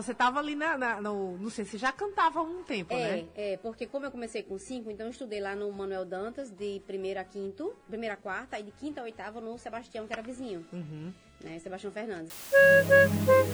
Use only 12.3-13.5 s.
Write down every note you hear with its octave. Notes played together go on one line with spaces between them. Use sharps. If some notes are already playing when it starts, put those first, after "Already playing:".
G2 E3 G#3 C#5
C#5
C5